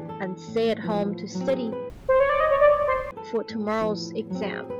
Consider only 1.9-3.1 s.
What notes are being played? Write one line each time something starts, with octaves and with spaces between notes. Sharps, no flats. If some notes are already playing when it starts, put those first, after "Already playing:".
C5
C#5
D5
D#5
C#5
D5
C5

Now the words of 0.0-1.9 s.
and stay at home to study